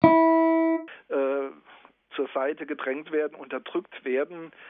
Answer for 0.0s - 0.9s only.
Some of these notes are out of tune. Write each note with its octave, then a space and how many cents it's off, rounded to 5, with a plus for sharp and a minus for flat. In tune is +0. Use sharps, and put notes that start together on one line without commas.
E4 -15